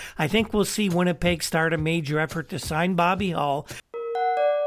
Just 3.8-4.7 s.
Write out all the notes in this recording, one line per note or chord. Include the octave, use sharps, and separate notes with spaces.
A#4
F#5
D5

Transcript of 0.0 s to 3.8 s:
I think we'll see Winnipeg start a major effort to sign Bobby Hull.